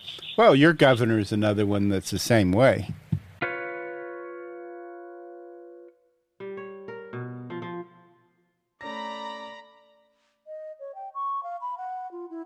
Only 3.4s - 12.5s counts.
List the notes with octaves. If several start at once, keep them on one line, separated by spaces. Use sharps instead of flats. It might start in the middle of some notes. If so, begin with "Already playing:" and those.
F4 B4 C#5
G3
C#5
A#4
B2
F3
F3
A3 C#4 D5 A#5 B5 A#6
D#5
C#5
G5
C#6
F5
B5
F#5
F4
E4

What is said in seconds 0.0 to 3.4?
Well, your governor is another one that's the same way.